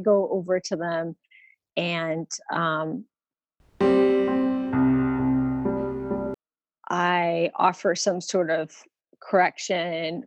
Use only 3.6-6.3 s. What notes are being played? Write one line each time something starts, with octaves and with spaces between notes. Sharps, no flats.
G3 C4
C4
C2
C2
G3
G3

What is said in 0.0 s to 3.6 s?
go over to them and um